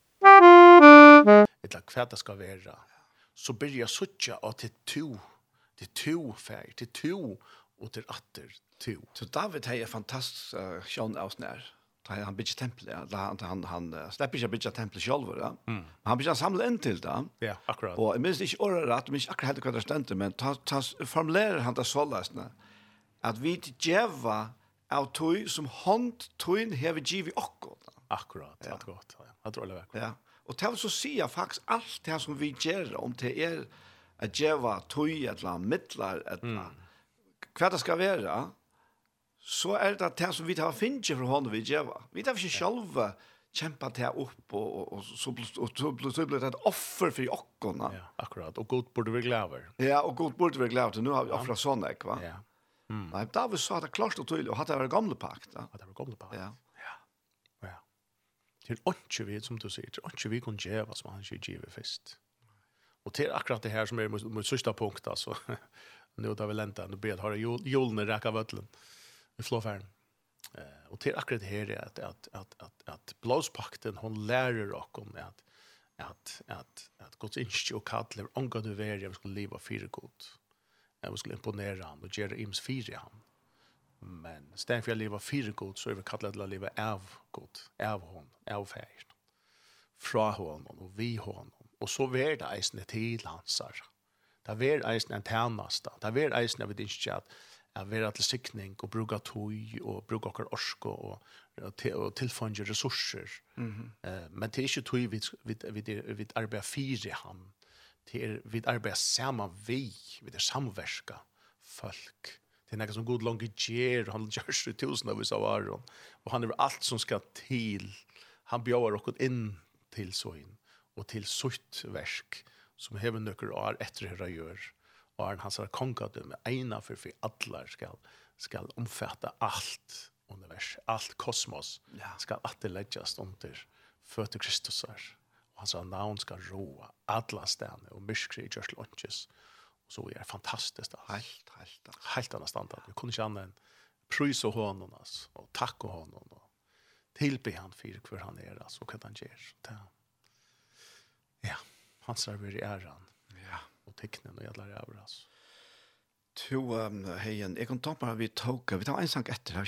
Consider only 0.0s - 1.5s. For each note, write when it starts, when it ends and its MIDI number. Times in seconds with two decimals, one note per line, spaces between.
0.24 0.36 67
0.41 0.78 65
0.80 1.18 62
1.24 1.42 56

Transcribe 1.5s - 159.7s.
eller hva det skal være. Så blir jeg suttje, att til to, til to färg, til to og til atter to. Så David har en fantastisk uh, sjån av snær. Han bygger tempelet, ja. han, han, han uh, slipper ikke å bygge tempelet selv, ja. mm. men han bygger samlet inn til det. Ja, akkurat. Og jeg minns ikke året rett, jeg minns akkurat helt hva det stendte, men ta, ta, formulerer han det så løsende, at vi djeva av tog som hånd tog hever giv i akkurat. Akkurat, ja. akkurat. Ja. Jeg tror det var akkurat. Ja. Og til så sier faktisk alt det som vi gjør, om det er at djeva tog et eller annet midler, et eller annet, mm hva det skal være, så er det det som vi tar finnes fra hånden vi gjør. Vi tar ikke selv kjempa til opp, og, og, og, så, og så, så blir det et offer for åkkerne. Ja, akkurat. Og godt burde vi glede. Ja, og godt burde vi glede over. Nå har vi offret sånn, ikke va? Ja. Mm. Nei, da vi sa det klart og tydelig, og hadde det var gamle pakt. Ja, det var gamle pakt. Ja. ja. ja. Det er ikke vi, som du sier, det er ikke vi kunne gjøre som han ikke gjør først. Og det er akkurat det her som er mot, mot sørste punkt, altså. nu tar vi lenta. nu ber har julen räcka vötlen i flåfärden. Eh och till akkurat här är att att att att att blåspakten hon lärer och om att att att att Guds instjo kallar om Gud du vär jag skulle leva för Gud. Jag skulle imponera han och göra ims fyra han. Men stäng för att leva för Gud så är vi kallade att leva av Gud, av hon, av färd. Fra honom och vi honom. Och så vär det eisne till hans Det er eisen en tænasta. Det er eisen av vet ikke at at til sikning og bruka tøy og bruka okkar orsko og, og, og tilfange ressurser. Mm -hmm. uh, men det er ikke tøy vi, vi, vi, vi arbeider fire ham. Det er vi arbeider sammen vi, vi er samverka folk. Det er noe som god langt gjør, han gjør seg tusen av oss av Aron. Og han er alt som skal til. Han bjør oss inn til sånn og til sutt verk som hever nøkker år etter herra gjør, og er hans kongadømme, ena for for alle skal, skal omfatte alt univers, alt kosmos, ja. skal atterleggjast under føtter Kristusar. Og hans navn skal roa alle stene, og myskri i Gjørsel åndkjøs. Og så er det fantastisk. Altså. Helt, helt. Altså. Helt annet standard. Vi kunne ikke annet enn prøys og hånden, altså, og takk og hånden, og tilbe han for hver han er, altså, og hva han gjør. Ja. Ja han server i æren. Ja. Og teknen og jævlar jævlar, altså. To um, heien, jeg kan ta på vi tok, vi tar en sang etter, har